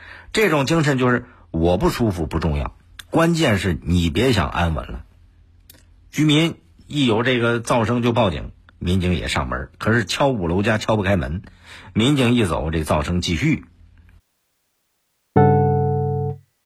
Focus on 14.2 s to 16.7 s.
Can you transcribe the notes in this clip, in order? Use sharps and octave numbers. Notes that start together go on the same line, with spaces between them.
G2 C#3 A4 F#5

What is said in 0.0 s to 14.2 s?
这种精神就是我不舒服不重要，关键是你别想安稳了。居民一有这个噪声就报警，民警也上门，可是敲五楼家敲不开门，民警一走，这噪声继续。